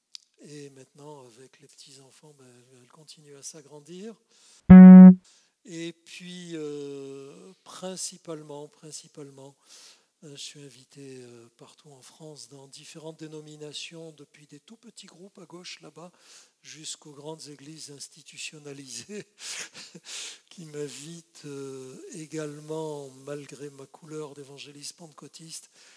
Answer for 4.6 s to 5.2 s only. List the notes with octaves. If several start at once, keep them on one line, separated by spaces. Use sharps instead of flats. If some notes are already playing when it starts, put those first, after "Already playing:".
F#3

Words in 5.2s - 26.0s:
Et puis, euh, principalement, principalement, je suis invité partout en France dans différentes dénominations, depuis des tout petits groupes à gauche là-bas jusqu'aux grandes églises institutionnalisées qui m'invitent euh, également, malgré ma couleur d'évangéliste pentecôtiste,